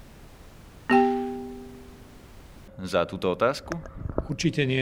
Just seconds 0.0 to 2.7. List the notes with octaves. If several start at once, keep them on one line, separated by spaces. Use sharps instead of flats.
B3 G4 G5